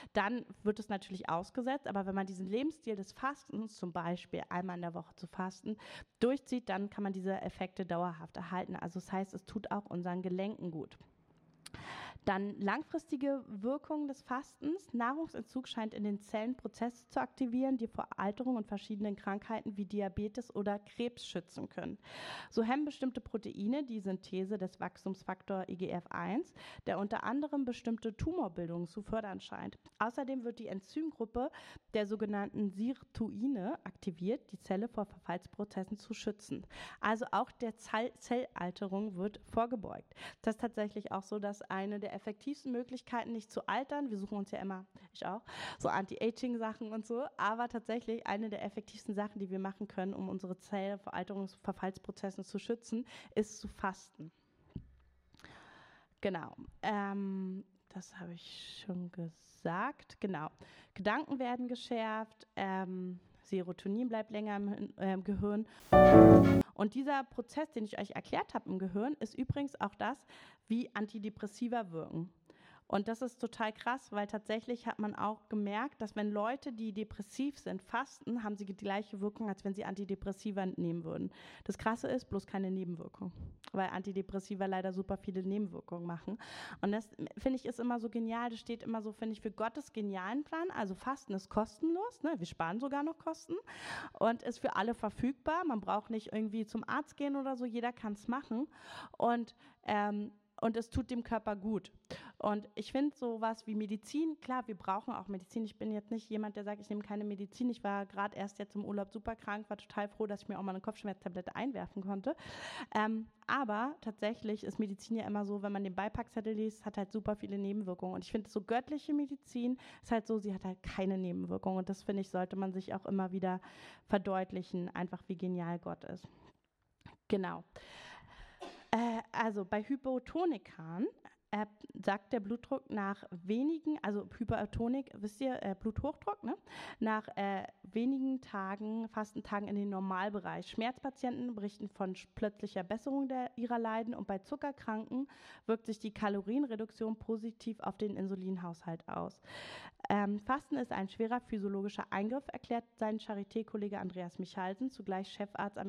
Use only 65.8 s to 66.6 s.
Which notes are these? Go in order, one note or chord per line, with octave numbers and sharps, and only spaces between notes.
B1 D5 F#5
A2 E3 A3
F#2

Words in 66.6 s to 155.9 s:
Und dieser Prozess, den ich euch erklärt habe im Gehirn, ist übrigens auch das, wie Antidepressiva wirken. Und das ist total krass, weil tatsächlich hat man auch gemerkt, dass wenn Leute, die depressiv sind, fasten, haben sie die gleiche Wirkung, als wenn sie Antidepressiva nehmen würden. Das Krasse ist bloß keine Nebenwirkung, weil Antidepressiva leider super viele Nebenwirkungen machen. Und das finde ich ist immer so genial. Das steht immer so, finde ich, für Gottes genialen Plan. Also Fasten ist kostenlos, ne? wir sparen sogar noch Kosten und ist für alle verfügbar. Man braucht nicht irgendwie zum Arzt gehen oder so, jeder kann es machen. Und ähm, und es tut dem Körper gut. Und ich finde sowas wie Medizin, klar, wir brauchen auch Medizin. Ich bin jetzt nicht jemand, der sagt, ich nehme keine Medizin. Ich war gerade erst jetzt im Urlaub super krank, war total froh, dass ich mir auch mal eine Kopfschmerztablette einwerfen konnte. Ähm, aber tatsächlich ist Medizin ja immer so, wenn man den Beipackzettel liest, hat halt super viele Nebenwirkungen. Und ich finde, so göttliche Medizin ist halt so, sie hat halt keine Nebenwirkungen. Und das finde ich, sollte man sich auch immer wieder verdeutlichen, einfach wie genial Gott ist. Genau. Also bei Hypotonikern äh, sagt der Blutdruck nach wenigen, also Hypertonik, wisst ihr, äh, Bluthochdruck, ne? nach äh, wenigen Tagen, Fastentagen in den Normalbereich. Schmerzpatienten berichten von plötzlicher Besserung der, ihrer Leiden und bei Zuckerkranken wirkt sich die Kalorienreduktion positiv auf den Insulinhaushalt aus. Ähm, Fasten ist ein schwerer physiologischer Eingriff, erklärt sein Charité-Kollege Andreas Michalsen, zugleich Chefarzt am